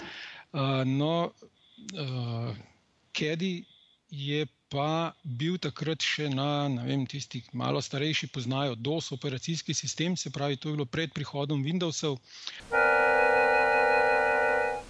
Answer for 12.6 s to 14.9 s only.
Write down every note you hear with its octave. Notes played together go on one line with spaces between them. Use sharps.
B3 C4 A#4 B4 D5 G#5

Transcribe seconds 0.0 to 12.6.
Uh, no, uh, Kedi je pa bil takrat še na, vem, tisti malo starejši poznajo DOS operacijski sistem, se pravi, to je bilo pred prihodom Windowsov